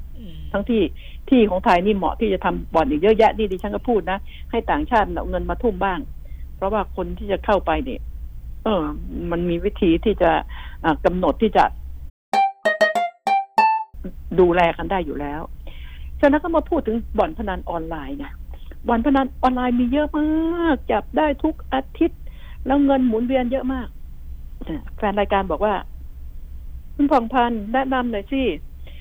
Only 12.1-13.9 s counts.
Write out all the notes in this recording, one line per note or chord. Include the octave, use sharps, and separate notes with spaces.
G5
D#5
D#5
F5
G5
A5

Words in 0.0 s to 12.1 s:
อืมทั้งที่ที่ของไทยนี่เหมาะที่จะทำบ่อนอีกเยอะแยะนี่ดิฉันก็พูดนะให้ต่างชาติเอาเงินมาทุ่มบ้างเพราะว่าคนที่จะเข้าไปเนี่ยเออมันมีวิธีที่จะอ่ากำหนดที่จะ